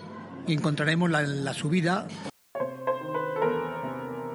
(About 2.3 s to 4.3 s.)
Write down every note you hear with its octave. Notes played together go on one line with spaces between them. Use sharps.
C#5
C3 C5
C5
D#3
B4
A4
E2 A#4
C3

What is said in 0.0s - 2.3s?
encontraremos la, la subida.